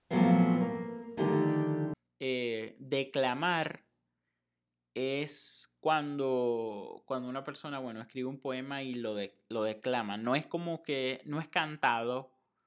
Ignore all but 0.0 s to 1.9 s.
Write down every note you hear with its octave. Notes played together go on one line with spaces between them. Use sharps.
A#2 F3 F#3 A3 B3 C4
A#3
D3 D#3 F3 A3 G4 D5